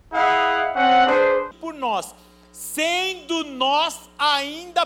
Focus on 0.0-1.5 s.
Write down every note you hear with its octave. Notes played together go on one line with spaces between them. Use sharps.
E4 G#4 D#5 F5 F#5
C4 C#4 F#5
D4 G#4 B4 C5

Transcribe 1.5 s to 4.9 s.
por nós, sendo nós ainda